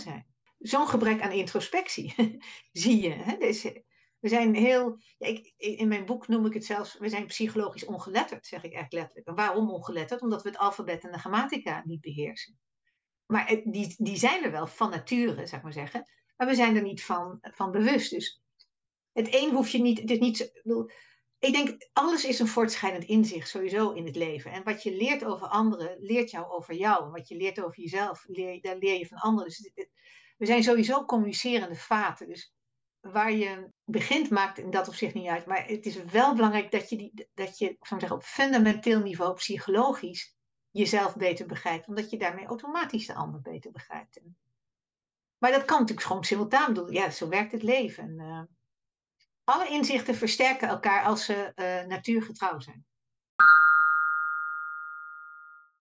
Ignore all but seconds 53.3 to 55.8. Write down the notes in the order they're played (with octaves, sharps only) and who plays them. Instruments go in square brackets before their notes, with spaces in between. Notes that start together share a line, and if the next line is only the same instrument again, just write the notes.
[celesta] D#6 F6 G6